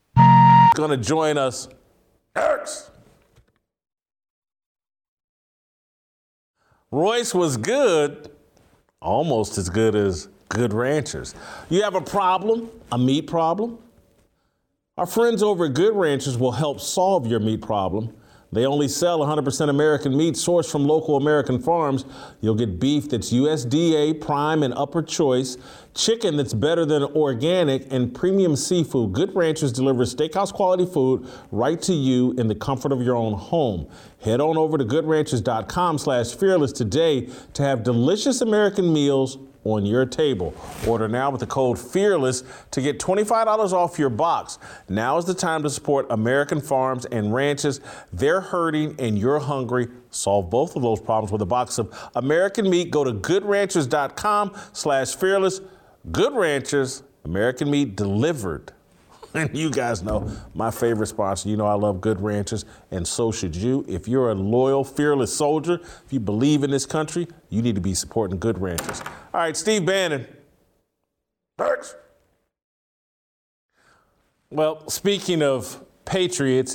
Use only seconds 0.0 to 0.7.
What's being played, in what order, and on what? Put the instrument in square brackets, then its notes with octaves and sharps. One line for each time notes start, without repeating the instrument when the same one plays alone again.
[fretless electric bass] C3 F3 A3 [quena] A#5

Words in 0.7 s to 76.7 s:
going to join us. Erks. Royce was good, almost as good as Good Ranchers. You have a problem, a meat problem? Our friends over at Good Ranchers will help solve your meat problem they only sell 100% American meat sourced from local American farms. You'll get beef that's USDA, prime, and upper choice, chicken that's better than organic, and premium seafood. Good Ranchers delivers steakhouse quality food right to you in the comfort of your own home. Head on over to goodranchers.com slash fearless today to have delicious American meals on your table. Order now with the code FEARLESS to get $25 off your box. Now is the time to support American farms and ranches. They're hurting and you're hungry. Solve both of those problems with a box of American meat. Go to goodranchers.com slash fearless. Good Ranchers, American meat delivered and you guys know my favorite sponsor. You know I love Good Ranchers, and so should you. If you're a loyal, fearless soldier, if you believe in this country, you need to be supporting Good Ranchers. All right, Steve Bannon. Thanks. Well, speaking of patriots